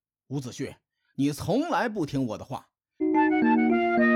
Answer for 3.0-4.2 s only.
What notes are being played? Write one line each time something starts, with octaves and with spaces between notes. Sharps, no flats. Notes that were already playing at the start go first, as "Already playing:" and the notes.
Already playing: D#4 F#4
D#4 A5
F#5
A#3 A5
F#5
F4 F5
A#3 D#5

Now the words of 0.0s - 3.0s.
伍子胥，你从来不听我的话，